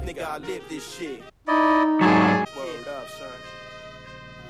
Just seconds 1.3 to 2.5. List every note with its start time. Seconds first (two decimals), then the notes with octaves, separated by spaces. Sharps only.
1.48 D#4 E4 D5 D#5
2.01 G#2 F#3 G#4 C#5 D5 A5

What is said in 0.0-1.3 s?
Nigga, I live this shit.